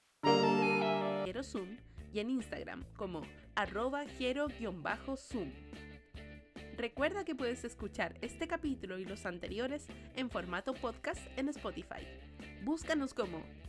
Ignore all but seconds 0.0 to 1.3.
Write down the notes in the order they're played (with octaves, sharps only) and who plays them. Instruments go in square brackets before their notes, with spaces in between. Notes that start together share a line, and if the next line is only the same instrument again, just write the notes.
[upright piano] D3 G3 A#3 [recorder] A#5
[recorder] A5
G#5
E5
D5